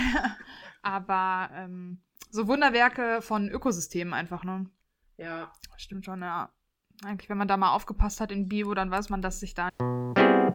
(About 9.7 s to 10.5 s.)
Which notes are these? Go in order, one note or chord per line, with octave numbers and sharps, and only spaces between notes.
B2
G3 B3 C4 E4 F#4 G#4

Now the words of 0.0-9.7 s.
aber ähm, so Wunderwerke von Ökosystemen einfach, ne? Ja. Stimmt schon, ja. Eigentlich, wenn man da mal aufgepasst hat in Bio, dann weiß man, dass sich da